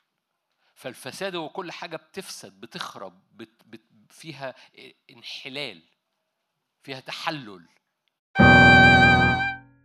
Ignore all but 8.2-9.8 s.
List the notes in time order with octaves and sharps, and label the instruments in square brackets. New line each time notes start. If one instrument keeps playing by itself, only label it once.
[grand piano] F#1 E2 B2 [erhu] G5